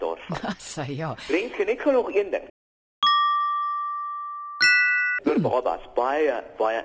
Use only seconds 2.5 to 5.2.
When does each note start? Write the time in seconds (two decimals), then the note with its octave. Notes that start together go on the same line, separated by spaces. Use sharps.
3.03 D6 A#6
4.61 F#6 B6 E7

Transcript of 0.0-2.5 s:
daarvan. Sê ja. Drink net gou nog een ding